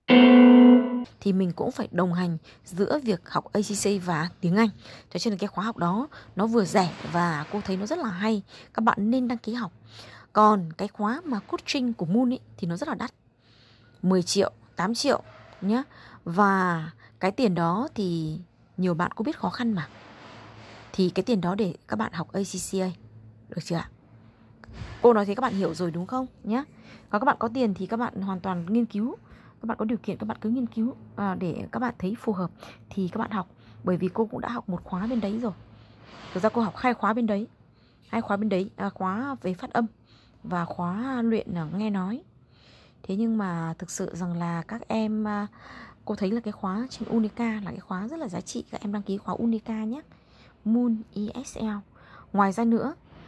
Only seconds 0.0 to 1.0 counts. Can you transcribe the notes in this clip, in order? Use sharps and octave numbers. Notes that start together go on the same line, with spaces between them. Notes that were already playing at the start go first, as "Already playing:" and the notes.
A3 B3 C5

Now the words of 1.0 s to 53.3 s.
thì mình cũng phải đồng hành giữa việc học ACC và tiếng Anh. Cho nên cái khóa học đó nó vừa rẻ và cô thấy nó rất là hay. Các bạn nên đăng ký học. Còn cái khóa mà coaching của Moon ấy thì nó rất là đắt. 10 triệu 8 triệu nhé và cái tiền đó thì nhiều bạn cũng biết khó khăn mà. Thì cái tiền đó để các bạn học ACCA được chưa ạ? Cô nói thế các bạn hiểu rồi đúng không? Nhé còn các bạn có tiền thì các bạn hoàn toàn nghiên cứu. Các bạn có điều kiện các bạn cứ nghiên cứu à, để các bạn thấy phù hợp thì các bạn học. Bởi vì cô cũng đã học một khóa bên đấy rồi. Thực ra cô học hai khóa bên đấy. Hai khóa bên đấy à, khóa về phát âm và khóa luyện à, nghe nói. Thế nhưng mà thực sự rằng là các em à, cô thấy là cái khóa trên Unica là cái khóa rất là giá trị. Các em đăng ký khóa Unica nhé. Moon ESL ngoài ra nữa